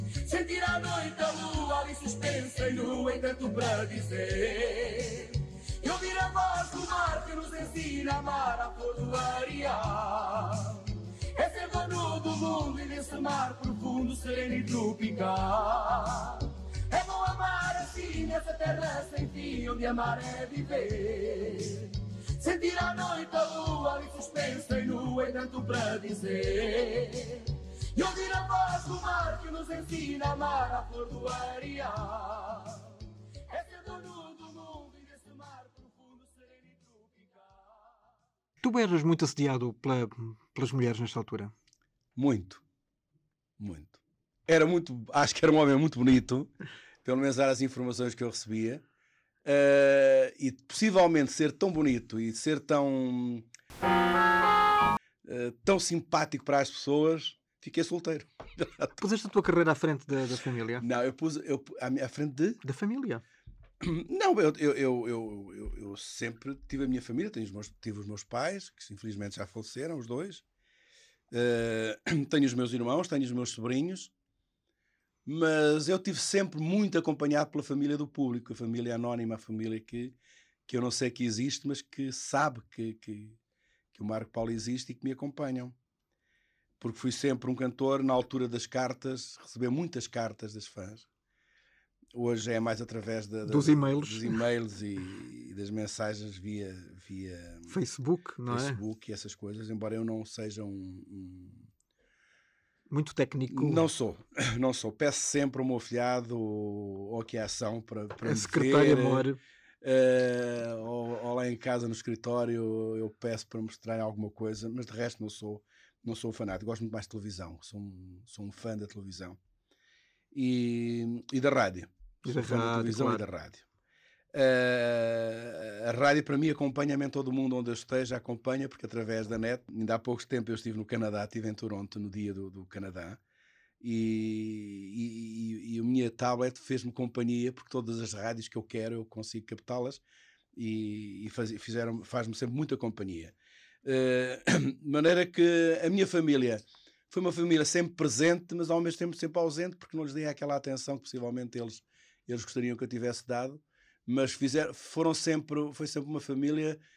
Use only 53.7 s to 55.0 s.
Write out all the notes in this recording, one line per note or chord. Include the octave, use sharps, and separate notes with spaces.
F3 F#3 B3 F4 G5 A#5
C#5 A5 E6 F#6
C4 G#4
G#1 A#5 C#6 D7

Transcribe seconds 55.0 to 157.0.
eh, tão simpático para as pessoas, fiquei solteiro. Puseste a tua carreira à frente da, da família. Não, eu pus eu, à, à frente de. Da família. Não, eu, eu, eu, eu, eu- sempre tive a minha família, tenho os meus, tive os meus pais, que infelizmente já faleceram, os dois. Eh, tenho os meus irmãos, tenho os meus sobrinhos. Mas eu tive sempre muito acompanhado pela família do público, a família anónima, a família que, que eu não sei que existe, mas que sabe que, que, que o Marco Paulo existe e que me acompanham. Porque fui sempre um cantor, na altura das cartas, receber muitas cartas das fãs. Hoje é mais através da- da- Dos e-mails. dos e-mails e, e das mensagens via, via Facebook, não é? Facebook e essas coisas, embora eu não seja um- um Muito técnico. não sou, não sou. Peço sempre ao meu afilhado ou, que é ação para, para é me secretário ver, amor. eh, ou, ou lá em casa no escritório eu peço para mostrar alguma coisa, mas de resto não sou, não sou fanático. Gosto muito mais de televisão, sou um, sou um fã da televisão e, e da rádio. E da rádio, televisão claro. e da rádio. Eh, a rádio para mim acompanha-me em todo o mundo onde eu esteja, acompanha porque através da net, ainda há pouco tempo eu estive no Canadá, estive em Toronto no dia do, do Canadá e, e, e- e a minha tablet fez-me companhia porque todas as rádios que eu quero eu consigo captá-las e, e faz, fizeram, faz-me sempre muita companhia. Eh, de maneira que a minha família foi uma família sempre presente, mas ao mesmo tempo sempre ausente, porque não lhes dei aquela atenção que possivelmente eles, eles gostariam que eu tivesse dado. Mas fizeram, foram sempre, foi sempre uma família